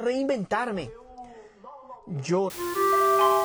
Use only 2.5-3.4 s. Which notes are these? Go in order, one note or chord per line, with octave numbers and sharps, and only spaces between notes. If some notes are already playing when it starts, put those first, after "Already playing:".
F4
G4
E5
E5 G#5 C6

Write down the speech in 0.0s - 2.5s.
reinventarme. Yo